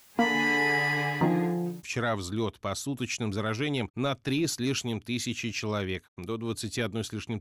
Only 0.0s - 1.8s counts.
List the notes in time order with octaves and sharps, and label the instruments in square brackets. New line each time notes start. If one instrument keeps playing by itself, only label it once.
[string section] D3 G#4 [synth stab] A#3 [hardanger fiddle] B5
[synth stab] D#3 [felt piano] F3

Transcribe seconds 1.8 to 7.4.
Вчера взлет по суточным заражениям на 3 с лишним тысячи человек, до 21 с лишним